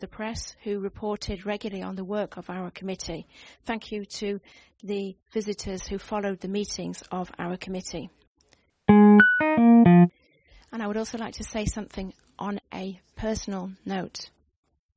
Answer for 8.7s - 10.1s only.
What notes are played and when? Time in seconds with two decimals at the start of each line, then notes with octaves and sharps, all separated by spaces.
8.89 G#3
9.20 F#6
9.41 D#4
9.57 A#3
9.86 F3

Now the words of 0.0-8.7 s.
the press who reported regularly on the work of our committee. Thank you to the visitors who followed the meetings of our committee.